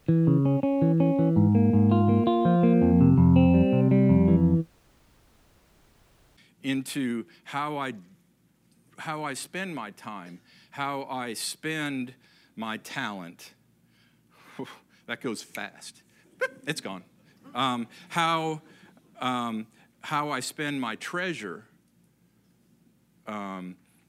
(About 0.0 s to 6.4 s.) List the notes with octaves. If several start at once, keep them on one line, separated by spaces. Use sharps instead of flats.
E3
C#3
C#4
C#4
E3
C#4
E3
G#2
A#3
G#2
F4
A#3
F4
F3
A#3
F2
C3
F2
C4
G3
C3
G3
F2
E3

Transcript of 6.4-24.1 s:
into how I, how I spend my time, how I spend my talent. that goes fast. It's gone. Um, how, um, how I spend my treasure, um,